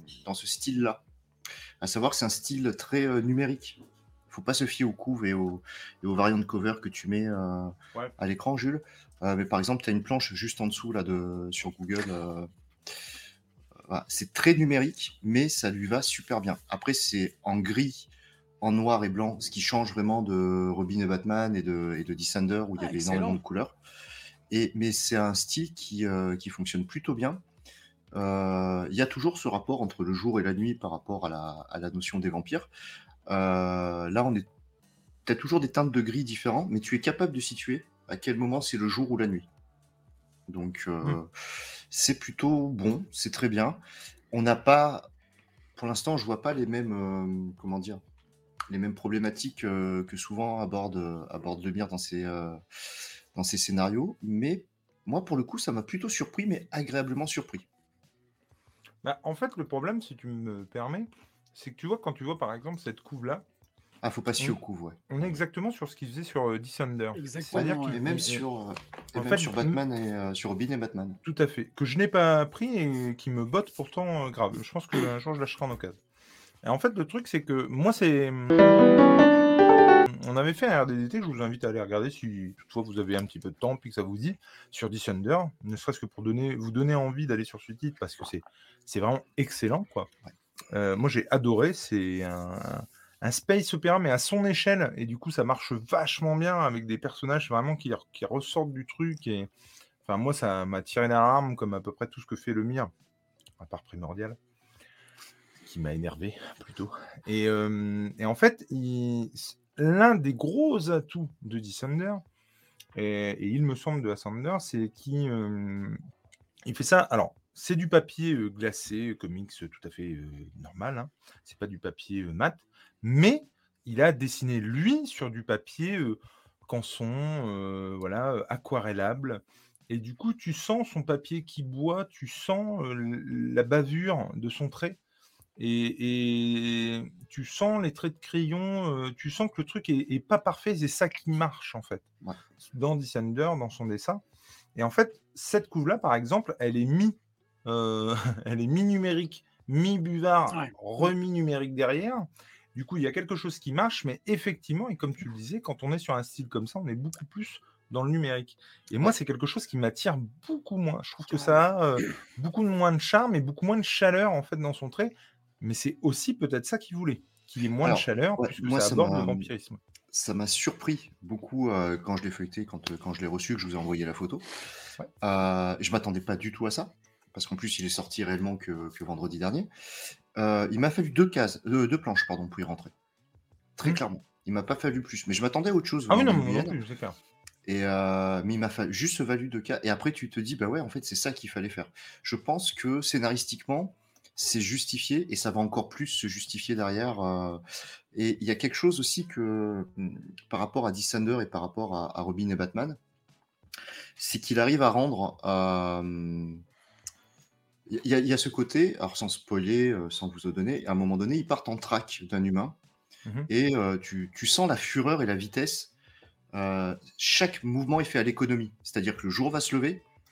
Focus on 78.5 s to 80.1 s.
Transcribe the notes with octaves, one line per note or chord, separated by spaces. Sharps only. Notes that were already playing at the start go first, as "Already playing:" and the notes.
Already playing: E3
G3
B3
C#4
D4
G4
A4
G4
F#4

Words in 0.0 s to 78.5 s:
dans ce style-là. À savoir que c'est un style très numérique. faut pas se fier aux couves et aux, et aux variantes de cover que tu mets Ouais. à l'écran, Jules. Mais par exemple, tu as une planche juste en dessous là, de, sur Google. Voilà. C'est très numérique, mais ça lui va super bien. Après, c'est en gris, en noir et blanc, ce qui change vraiment de Robin et Batman et de, et de Descender, où il y Ah, avait excellent. énormément de couleurs. Et, mais c'est un style qui, euh, qui fonctionne plutôt bien. Euh, Il y a toujours ce rapport entre le jour et la nuit par rapport à la, à la notion des vampires. Euh, là, on est. Tu as toujours des teintes de gris différents, mais tu es capable de situer à quel moment c'est le jour ou la nuit. Donc, euh, Mm. C'est plutôt bon, c'est très bien. On n'a pas. Pour l'instant, je vois pas les mêmes. euh, comment dire les mêmes problématiques euh, que souvent aborde, aborde Lemire dans ses, euh, dans scénarios. Mais moi, pour le coup, ça m'a plutôt surpris, mais agréablement surpris. Bah, en fait, le problème, si tu me permets, c'est que tu vois, quand tu vois par exemple cette couve-là, Ah, faut pas Mm. coup, ouais. on est exactement sur ce qu'il faisait sur euh, Descender. Exactement, C'est-à-dire ouais. qu'il Et même et- sur, euh, et en même fait, sur Batman et euh, sur Robin et Batman. Tout à fait. Que je n'ai pas pris et qui me botte pourtant euh, grave. Je pense qu'un jour je lâcherai en occasion. Et en fait, le truc, c'est que moi, c'est.